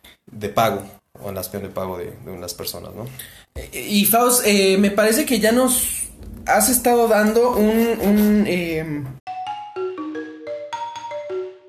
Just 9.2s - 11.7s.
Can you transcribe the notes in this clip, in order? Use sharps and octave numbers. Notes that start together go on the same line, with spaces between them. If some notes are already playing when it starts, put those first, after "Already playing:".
F#5
G#5
F#4
D#4
A#4
D5
A#5
A#5
D5
F#4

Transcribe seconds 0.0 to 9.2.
de pago o en la acción de pago de, unas personas, ¿no? Y Faust, eh, me parece que ya nos has estado dando un, eh,